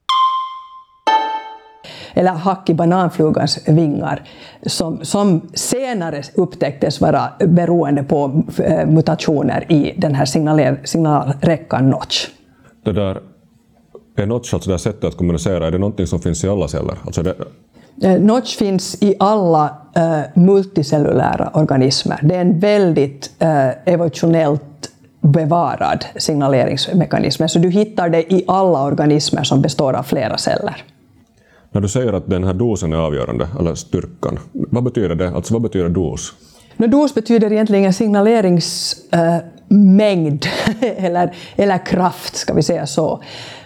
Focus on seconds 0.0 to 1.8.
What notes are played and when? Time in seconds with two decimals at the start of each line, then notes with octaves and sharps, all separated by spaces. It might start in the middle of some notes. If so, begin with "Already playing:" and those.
0.09 C6
1.07 A4 G5 A5